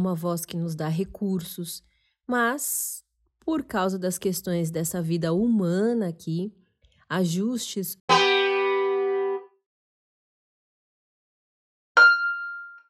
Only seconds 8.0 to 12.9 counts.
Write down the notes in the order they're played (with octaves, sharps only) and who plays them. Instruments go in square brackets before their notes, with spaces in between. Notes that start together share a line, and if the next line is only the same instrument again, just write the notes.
[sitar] B3 G4 B4
[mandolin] F6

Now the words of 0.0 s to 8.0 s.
uma voz que nos dá recursos, mas, por causa das questões dessa vida humana aqui, ajustes